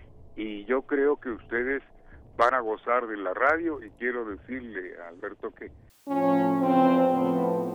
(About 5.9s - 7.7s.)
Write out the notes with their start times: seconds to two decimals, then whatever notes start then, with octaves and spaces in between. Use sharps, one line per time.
6.07 A2 F3 C#4
6.59 E2 C#3 F3 C4
7.12 A2 F3 B3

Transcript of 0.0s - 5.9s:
y yo creo que ustedes van a gozar de la radio y quiero decirle Alberto que